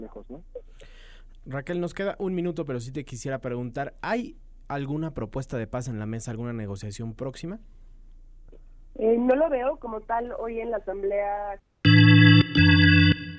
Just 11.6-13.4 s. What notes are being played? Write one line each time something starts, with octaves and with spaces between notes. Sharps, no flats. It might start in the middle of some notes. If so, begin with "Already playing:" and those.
A2 E3 D4
F#2 E3 D4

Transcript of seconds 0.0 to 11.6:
lejos, ¿no? Raquel, nos queda un minuto, pero sí te quisiera preguntar, ¿hay alguna propuesta de paz en la mesa, alguna negociación próxima? Eh, no lo veo como tal. Hoy en la Asamblea